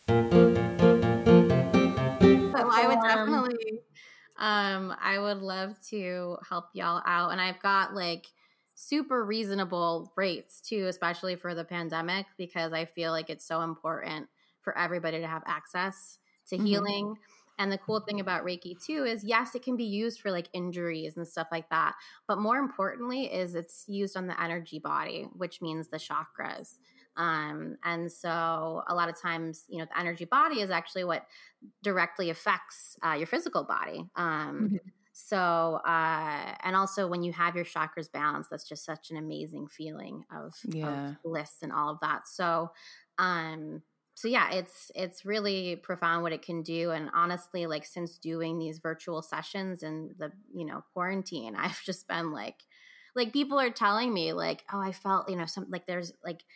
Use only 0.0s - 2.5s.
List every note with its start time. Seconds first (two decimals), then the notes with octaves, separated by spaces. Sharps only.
0.08 A#2
0.31 F3 A#3
0.55 A#2
0.79 F3 A#3
1.02 A#2
1.26 F3 A#3
1.50 C3
1.73 G3 C4 G4
1.97 C3
2.20 G3 C4 G4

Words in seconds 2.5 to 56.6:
Well, I would definitely um I would love to help y'all out. And I've got like super reasonable rates too, especially for the pandemic, because I feel like it's so important for everybody to have access to mm-hmm. healing and the cool thing about Reiki too is yes, it can be used for like injuries and stuff like that. But more importantly is it's used on the energy body, which means the chakras. Um, and so a lot of times, you know, the energy body is actually what directly affects uh, your physical body. Um, mm-hmm. So, uh, and also when you have your chakras balanced, that's just such an amazing feeling of, yeah. of bliss and all of that. So, um, so yeah it's it's really profound what it can do and honestly like since doing these virtual sessions and the you know quarantine i've just been like like people are telling me like oh i felt you know some like there's like